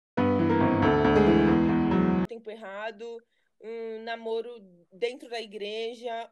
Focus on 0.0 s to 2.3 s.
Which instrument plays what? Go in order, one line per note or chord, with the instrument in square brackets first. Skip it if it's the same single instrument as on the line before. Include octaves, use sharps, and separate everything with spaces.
[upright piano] G2 B3 B4
E3
A#3 A#4
G#1
D2 A3 A4
D2
G#3 G#4
E3
E2
E2
F#3